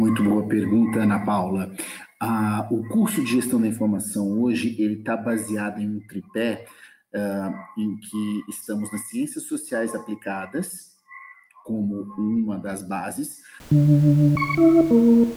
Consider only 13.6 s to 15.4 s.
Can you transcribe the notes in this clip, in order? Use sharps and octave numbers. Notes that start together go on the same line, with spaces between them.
D3
C#6
E4
A#3